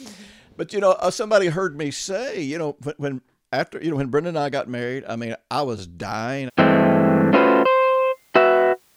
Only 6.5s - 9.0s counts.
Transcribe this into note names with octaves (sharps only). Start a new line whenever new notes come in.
G2 E3 G#3 A3 C4
A3 C#4 F4 F#4 B4 C5
C5
F#4 B4 E5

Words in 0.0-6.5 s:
But you know, uh, somebody heard me say, you know, when, when after you know when Brenda and I got married, I mean, I was dying.